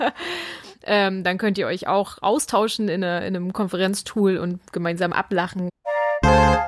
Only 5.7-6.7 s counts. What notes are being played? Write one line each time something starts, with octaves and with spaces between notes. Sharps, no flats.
D5 F5 A#5
D2 G#4 C5 F5 A5